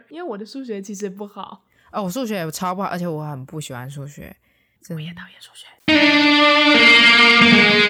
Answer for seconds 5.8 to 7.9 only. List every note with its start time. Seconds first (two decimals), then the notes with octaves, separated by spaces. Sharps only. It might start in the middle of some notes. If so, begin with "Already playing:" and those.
5.89 D#4
5.95 D4
6.74 A#3
7.42 A#3
7.53 G#3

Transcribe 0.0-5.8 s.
因为我的数学其实不好。哦，我数学也超不好，而且我很不喜欢数学，我也讨厌数学。